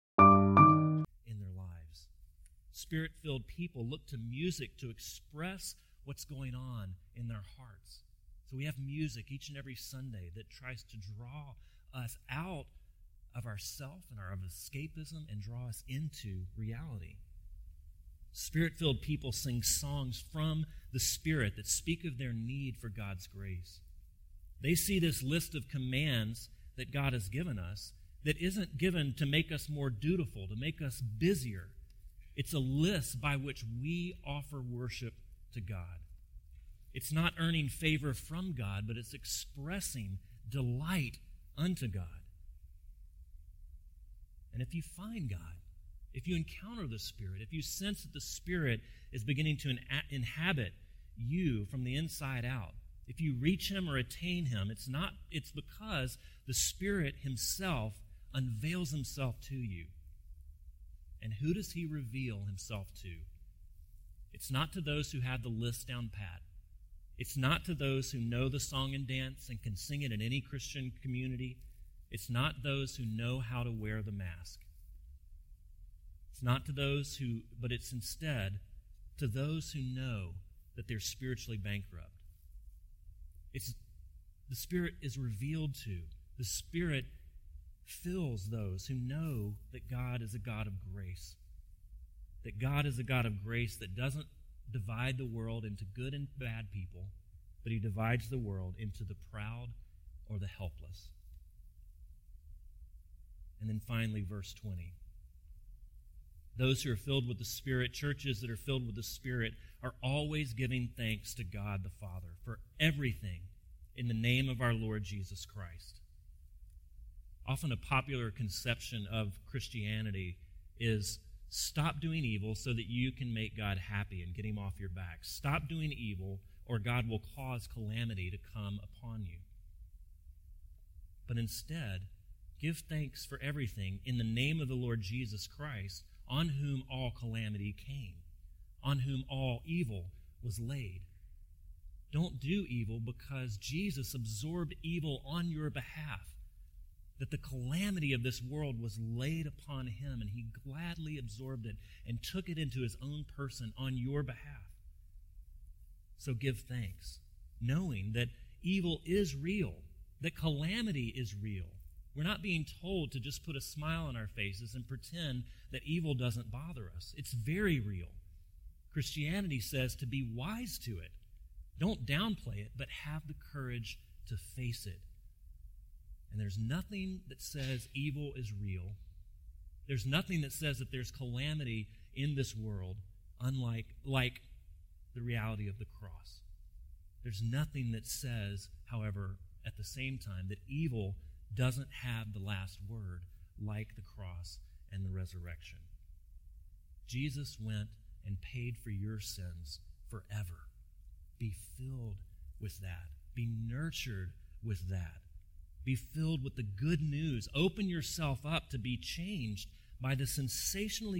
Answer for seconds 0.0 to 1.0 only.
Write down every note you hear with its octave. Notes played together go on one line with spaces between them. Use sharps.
G2 D6
D#3 D6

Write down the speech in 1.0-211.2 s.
in their lives. Spirit filled people look to music to express what's going on in their hearts. So we have music each and every Sunday that tries to draw us out of ourself and our of escapism and draw us into reality. Spirit filled people sing songs from the Spirit that speak of their need for God's grace. They see this list of commands that God has given us that isn't given to make us more dutiful, to make us busier, it's a list by which we offer worship to God. It's not earning favor from God, but it's expressing delight unto God. And if you find God, if you encounter the Spirit, if you sense that the Spirit is beginning to inhabit you from the inside out, if you reach Him or attain Him, it's not, it's because the Spirit Himself unveils Himself to you. And who does he reveal himself to? It's not to those who have the list down pat. It's not to those who know the song and dance and can sing it in any Christian community. It's not those who know how to wear the mask. It's not to those who, but it's instead to those who know that they're spiritually bankrupt. It's the Spirit is revealed to. The Spirit fills those who know that God is a God of grace. that God is a God of grace that doesn't divide the world into good and bad people, but he divides the world into the proud or the helpless. And then finally, verse 20. Those who are filled with the Spirit, churches that are filled with the Spirit, are always giving thanks to God the Father for everything in the name of our Lord Jesus Christ. Often a popular conception of Christianity is stop doing evil so that you can make God happy and get him off your back. Stop doing evil or God will cause calamity to come upon you. But instead, give thanks for everything in the name of the Lord Jesus Christ, on whom all calamity came, on whom all evil was laid. Don't do evil because Jesus absorbed evil on your behalf. That the calamity of this world was laid upon him, and he gladly absorbed it and took it into his own person on your behalf. So give thanks, knowing that evil is real, that calamity is real. We're not being told to just put a smile on our faces and pretend that evil doesn't bother us. It's very real. Christianity says to be wise to it don't downplay it, but have the courage to face it. And there's nothing that says evil is real. There's nothing that says that there's calamity in this world unlike like the reality of the cross. There's nothing that says, however, at the same time, that evil doesn't have the last word like the cross and the resurrection. Jesus went and paid for your sins forever. Be filled with that. Be nurtured with that. Be filled with the good news. Open yourself up to be changed by the sensationally